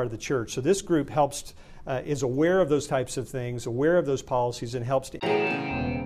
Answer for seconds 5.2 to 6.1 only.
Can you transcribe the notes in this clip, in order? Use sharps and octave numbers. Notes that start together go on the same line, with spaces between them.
A2 E3 F#3 G4 G#4 G5 A#5
C#3 C4
E1 B3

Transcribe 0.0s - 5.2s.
of the church. So this group helps, uh, is aware of those types of things, aware of those policies, and helps to